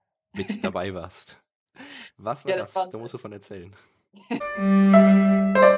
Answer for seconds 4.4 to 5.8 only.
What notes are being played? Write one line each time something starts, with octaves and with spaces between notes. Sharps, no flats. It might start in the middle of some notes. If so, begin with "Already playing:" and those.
Already playing: D5
G3
E5
C5
D5